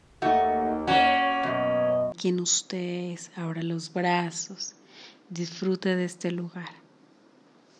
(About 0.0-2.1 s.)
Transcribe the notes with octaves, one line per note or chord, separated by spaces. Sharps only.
D#2 A3 D#4 F#4
A#3 C#4 F#4
F#2 B2 D#5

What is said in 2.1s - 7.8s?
quien usted es. Abra los brazos, disfrute de este lugar.